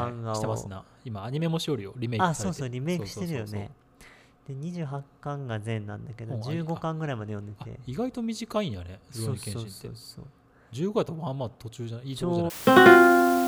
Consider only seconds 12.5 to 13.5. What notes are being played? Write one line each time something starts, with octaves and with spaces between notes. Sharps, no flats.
C4
F#4
F4